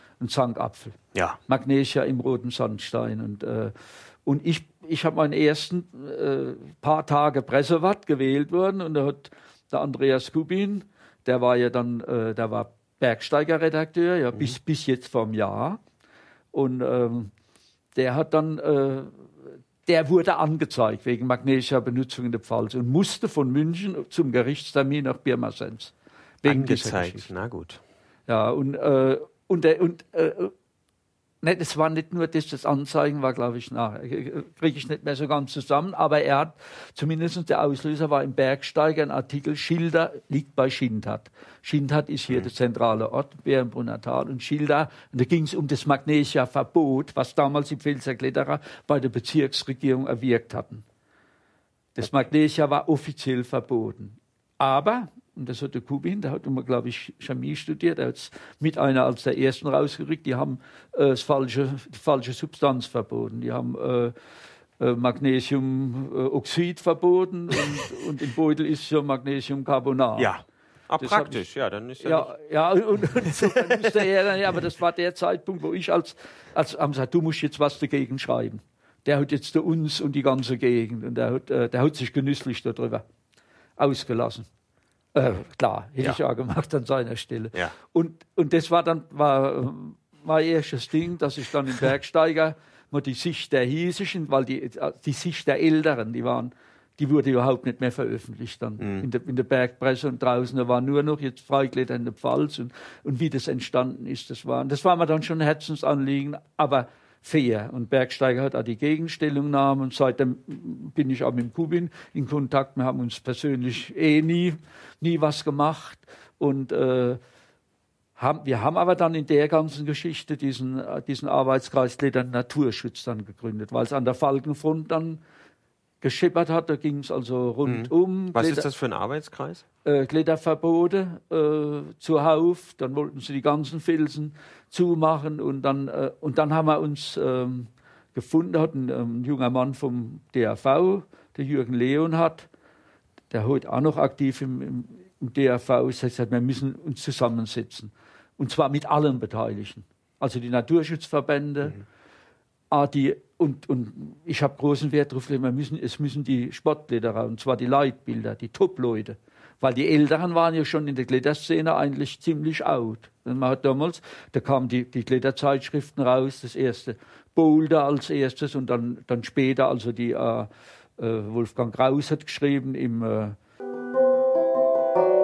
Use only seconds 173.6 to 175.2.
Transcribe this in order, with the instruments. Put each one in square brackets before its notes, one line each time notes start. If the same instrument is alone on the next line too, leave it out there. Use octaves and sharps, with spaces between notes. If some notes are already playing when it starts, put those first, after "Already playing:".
Already playing: [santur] B3 G4 [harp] C5
[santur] B4
C4
C4
E4
C4
B4
[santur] F#3 [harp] D5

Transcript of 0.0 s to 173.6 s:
ein Zankapfel. Ja. Magnesia im roten Sandstein. Und, äh, und ich, ich habe meinen ersten äh, paar Tage Pressewatt gewählt worden und da hat der Andreas Kubin, der war ja dann, äh, der war Bergsteigerredakteur, ja, mhm. bis, bis jetzt vom Jahr. Und ähm, der hat dann äh, der wurde angezeigt wegen Magnesia-Benutzung in der Pfalz und musste von München zum Gerichtstermin nach Pirmasens. Wegen angezeigt, na gut. Ja, und, äh, und, der, und äh, Ne, das war nicht nur das, das Anzeigen war, glaube ich, nach, kriege ich nicht mehr so ganz zusammen, aber er hat, zumindest der Auslöser war im Bergsteiger ein Artikel, Schilder liegt bei Schindhat. Schindhat ist hier mhm. der zentrale Ort, Bärenbrunner Tal, und Schilder, und da ging es um das Magnesia-Verbot, was damals die Pfälzer Kletterer bei der Bezirksregierung erwirkt hatten. Das Magnesia war offiziell verboten. Aber und das hat der Kubin, der hat immer, glaube ich, Chemie studiert, er hat es mit einer als der ersten rausgerückt, die haben äh, das falsche, die falsche Substanz verboten. Die haben äh, äh, Magnesiumoxid verboten und, und im Beutel ist ja Magnesiumcarbonat. Ja. Ah, das praktisch, ich, ja, dann ist ja. Ja, ja und, und, und so, dann musste er dann, ja, aber das war der Zeitpunkt, wo ich als, als haben gesagt, du musst jetzt was dagegen schreiben. Der hat jetzt uns und die ganze Gegend und der hat, äh, der hat sich genüsslich darüber ausgelassen. Äh, klar, hätte ja. ich auch gemacht an seiner Stelle. Ja. Und, und das war dann, war mein erstes Ding, dass ich dann im Bergsteiger mal die Sicht der Hiesischen, weil die, die Sicht der Älteren, die waren, die wurde überhaupt nicht mehr veröffentlicht dann mhm. in, der, in der Bergpresse und draußen, da war nur noch jetzt Freikletter in der Pfalz und, und wie das entstanden ist, das war, das war mir dann schon ein Herzensanliegen, aber fair. Und Bergsteiger hat auch die Gegenstellungnahme und seitdem bin ich auch mit Kubin in Kontakt. Wir haben uns persönlich eh nie, nie was gemacht und äh, haben, wir haben aber dann in der ganzen Geschichte diesen, diesen Arbeitskreis Klettern Naturschutz dann gegründet, weil es an der Falkenfront dann geschippert hat. Da ging es also rundum. Mhm. Was Kletter, ist das für ein Arbeitskreis? Äh, Kletterverbote äh, zuhauf. Dann wollten sie die ganzen Felsen zumachen und dann äh, und dann haben wir uns ähm, gefunden. Hat ein, ähm, ein, junger Mann vom DRV, der Jürgen Leonhardt, der heute auch noch aktiv im, im, im DRV ist, hat gesagt, wir müssen uns zusammensetzen und zwar mit allen Beteiligten, also die Naturschutzverbände. Mhm Ah, die, und, und ich habe großen Wert darauf gelegt, müssen, es müssen die Sportbilder, und zwar die Leitbilder, die Top-Leute, Weil die Älteren waren ja schon in der Kletterszene eigentlich ziemlich out. Und man hat damals, da kamen die, die Kletterzeitschriften raus, das erste Boulder als erstes und dann, dann später, also die äh, äh, Wolfgang Kraus hat geschrieben im äh,